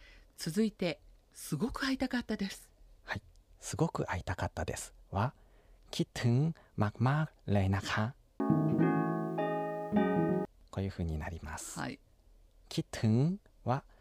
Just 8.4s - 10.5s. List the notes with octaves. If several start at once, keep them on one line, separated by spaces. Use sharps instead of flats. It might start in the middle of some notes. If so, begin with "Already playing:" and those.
Already playing: A3 C#4 F#4
D#3
D#3
E3 A3 C#4 F#4
C#4 G#4 D#5 G#5
G#3
F#3 C#4 G#4 D#5 G#5
E3
F#3